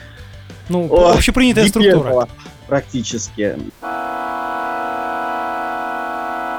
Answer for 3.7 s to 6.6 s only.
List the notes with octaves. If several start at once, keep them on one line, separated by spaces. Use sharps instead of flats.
A#3 B3 C#4 E4 B4